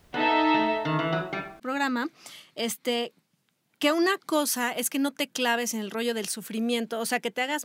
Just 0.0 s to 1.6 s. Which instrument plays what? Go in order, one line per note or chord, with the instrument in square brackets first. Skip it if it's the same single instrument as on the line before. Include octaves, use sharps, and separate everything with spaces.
[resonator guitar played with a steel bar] B3 [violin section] D#4 A4 E5
[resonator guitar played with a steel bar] A3
D#3
E3
F#3
G3